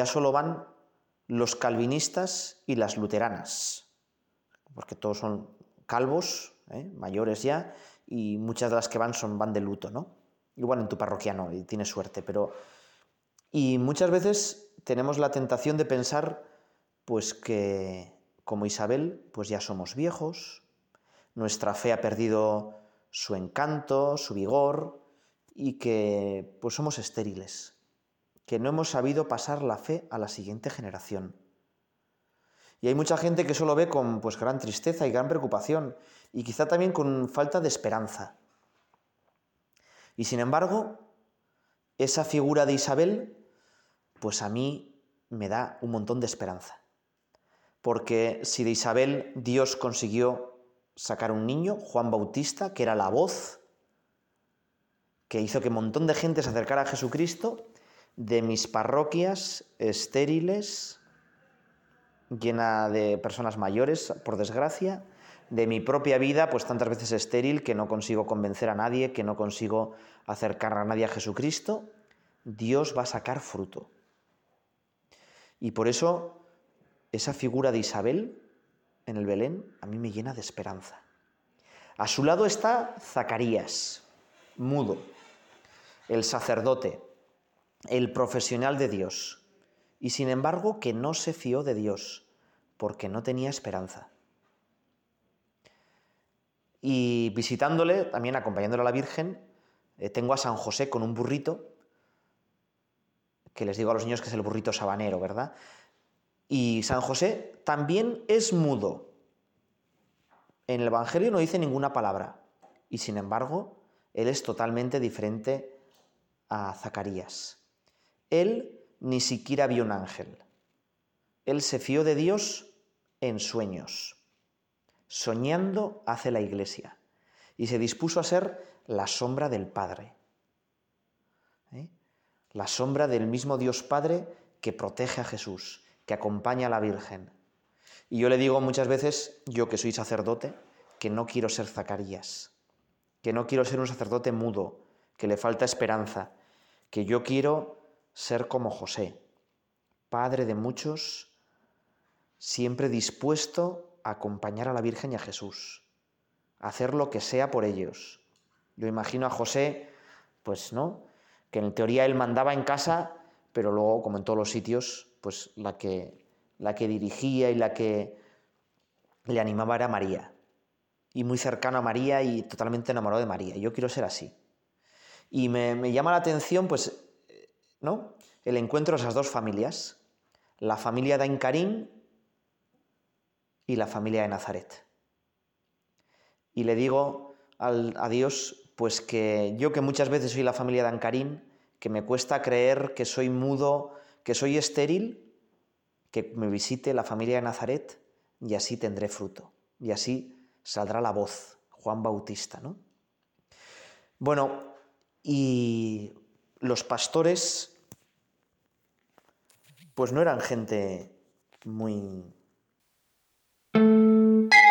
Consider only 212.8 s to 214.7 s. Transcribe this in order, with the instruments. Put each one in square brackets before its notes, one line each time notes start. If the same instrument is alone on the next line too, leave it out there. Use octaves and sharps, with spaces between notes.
[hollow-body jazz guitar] A3
[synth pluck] G#5 B6 C7